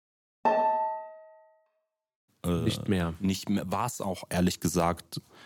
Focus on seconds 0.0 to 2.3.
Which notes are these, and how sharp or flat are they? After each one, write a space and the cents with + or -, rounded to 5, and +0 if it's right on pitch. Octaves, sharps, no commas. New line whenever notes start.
D#5 +35 A5 +5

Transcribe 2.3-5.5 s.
Äh, nicht mehr. Nicht mehr. War es auch ehrlich gesagt